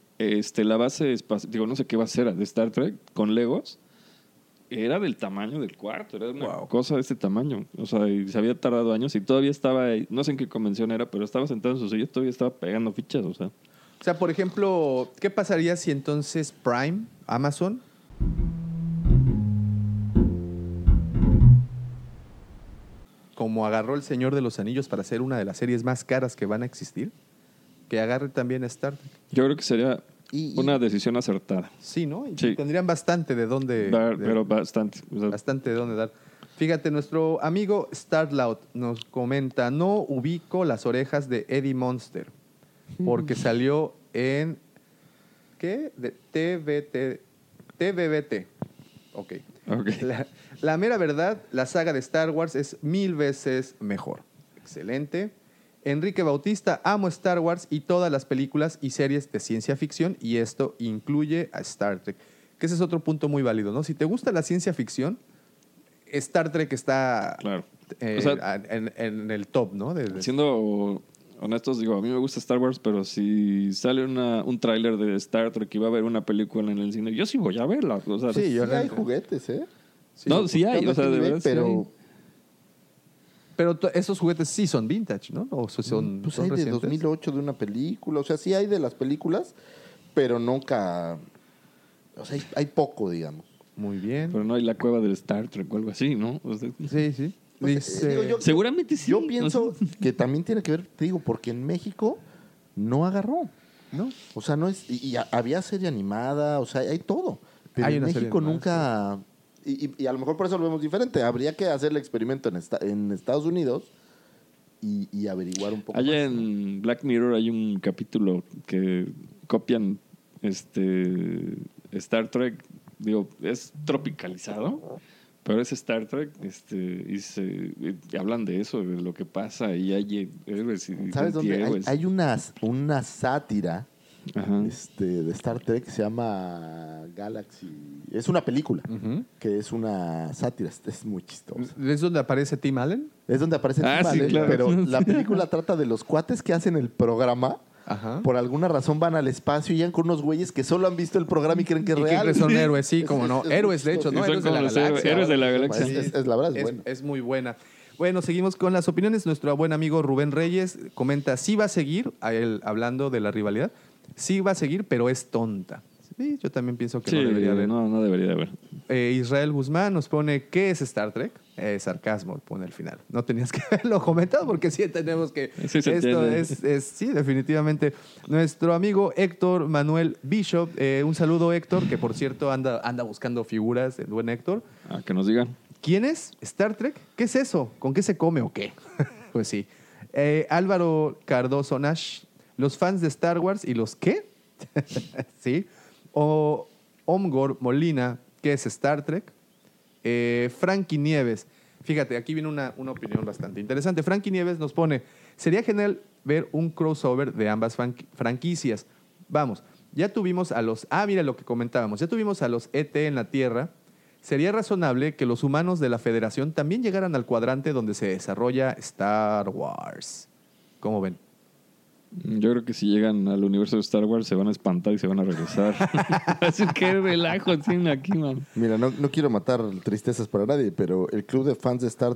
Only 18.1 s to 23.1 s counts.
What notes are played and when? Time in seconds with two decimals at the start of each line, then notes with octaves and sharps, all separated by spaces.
18.20 E3
18.38 E3
19.05 D3
19.10 C3
19.27 G#2
20.15 F2
20.87 E2
21.14 E2
21.22 F2
21.31 G#2
21.40 B2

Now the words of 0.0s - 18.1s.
este, la base espacial, digo, no sé qué base era, de Star Trek, con Legos. Era del tamaño del cuarto, era una Wow. cosa de este tamaño. O sea, y se había tardado años y todavía estaba, ahí, no sé en qué convención era, pero estaba sentado en su silla, todavía estaba pegando fichas, o sea. O sea, por ejemplo, ¿qué pasaría si entonces Prime, Amazon,